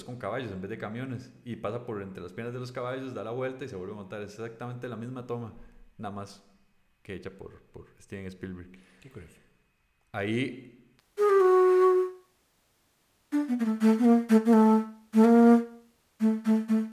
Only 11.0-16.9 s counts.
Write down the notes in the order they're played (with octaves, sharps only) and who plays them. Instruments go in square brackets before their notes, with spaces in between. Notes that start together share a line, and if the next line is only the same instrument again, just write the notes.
[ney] G#4
G4
F#4
D4
B3
A#3
A3
A3
B3
A#3
A3
A#3
A3
A3
A#3
A3
A3
A3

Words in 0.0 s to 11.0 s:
es con caballos en vez de camiones. Y pasa por entre las piernas de los caballos, da la vuelta y se vuelve a montar. Es exactamente la misma toma, nada más que hecha por, por Steven Spielberg. Qué curioso. Ahí